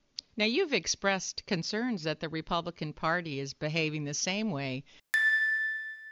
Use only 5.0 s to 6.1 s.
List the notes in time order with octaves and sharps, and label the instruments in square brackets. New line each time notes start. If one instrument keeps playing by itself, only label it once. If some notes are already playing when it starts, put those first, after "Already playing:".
[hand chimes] A6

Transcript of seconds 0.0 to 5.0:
Now, you've expressed concerns that the Republican Party is behaving the same way,